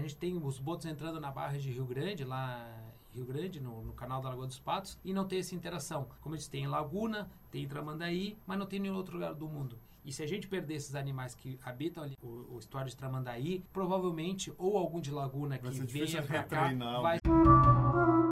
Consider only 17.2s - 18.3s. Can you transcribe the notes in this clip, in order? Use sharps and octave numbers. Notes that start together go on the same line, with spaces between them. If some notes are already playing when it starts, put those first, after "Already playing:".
D3 E4
C3 D4
B2 D4
C#4
C#4
F4
E4